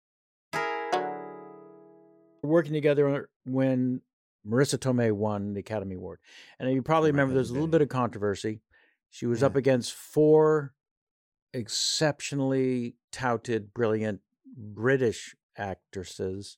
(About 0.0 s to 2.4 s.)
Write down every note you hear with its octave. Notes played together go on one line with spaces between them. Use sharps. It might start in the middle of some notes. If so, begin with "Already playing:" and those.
E4 G#4 A#4
D3 F#3 F#4